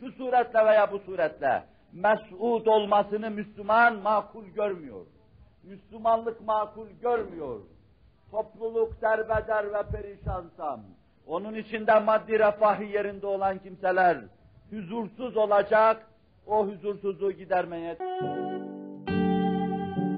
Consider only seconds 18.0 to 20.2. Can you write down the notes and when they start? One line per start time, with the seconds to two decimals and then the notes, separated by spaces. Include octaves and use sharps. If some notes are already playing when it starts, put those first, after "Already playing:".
Already playing: F#4
18.20 D3 G3 B3 D4 G4
19.07 F#1 F#2 D3 A3 G4
19.96 D3 F#3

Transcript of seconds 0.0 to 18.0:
şu suretle veya bu suretle mes'ud olmasını Müslüman makul görmüyor. Müslümanlık makul görmüyor. Topluluk derbeder ve perişansam. Onun içinde maddi refahı yerinde olan kimseler huzursuz olacak, o huzursuzluğu gidermeye